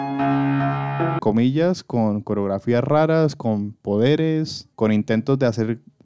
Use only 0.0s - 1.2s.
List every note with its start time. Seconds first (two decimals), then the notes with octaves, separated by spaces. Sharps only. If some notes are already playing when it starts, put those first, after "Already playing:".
Already playing: C#3 G#5
0.19 C#2
0.60 C#2
1.00 E3